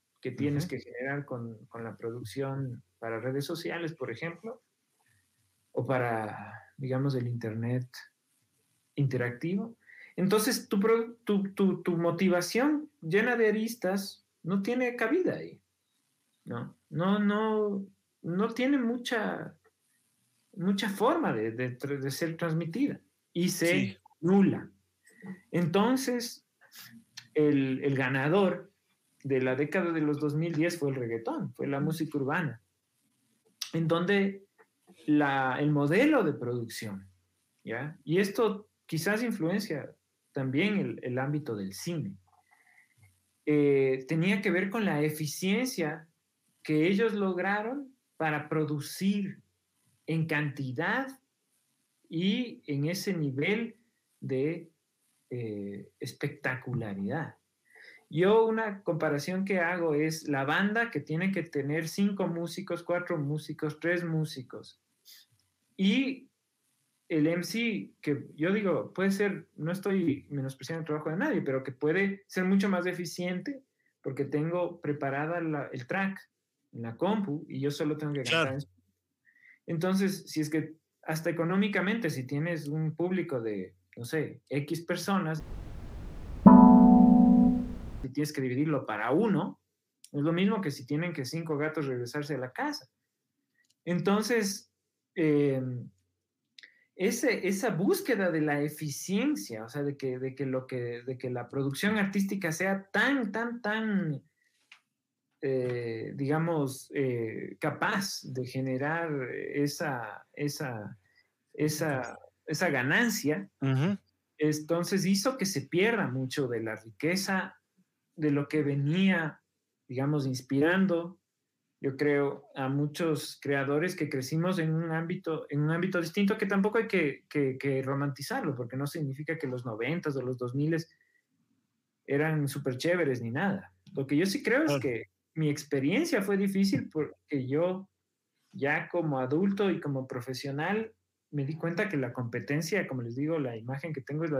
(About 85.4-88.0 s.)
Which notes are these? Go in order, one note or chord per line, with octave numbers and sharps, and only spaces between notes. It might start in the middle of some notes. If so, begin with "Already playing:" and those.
F#3 G3 A3 B3